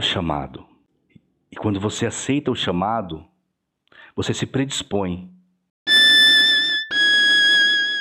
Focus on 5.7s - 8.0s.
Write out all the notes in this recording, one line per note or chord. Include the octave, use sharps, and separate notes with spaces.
A6
G#6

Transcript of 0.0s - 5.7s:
chamado. E quando você aceita o chamado, você se predispõe